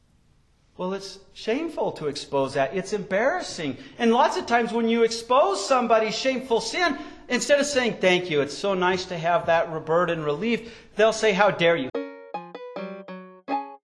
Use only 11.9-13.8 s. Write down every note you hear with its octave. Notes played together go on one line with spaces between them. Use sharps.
C#4 A#4
F3 G#5
B4
F#3 G3
F#3
C#4 G#4 G#5 A5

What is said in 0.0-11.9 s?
Well, it's shameful to expose that. It's embarrassing. And lots of times when you expose somebody's shameful sin, instead of saying, thank you, it's so nice to have that burden relieved, they'll say, how dare you?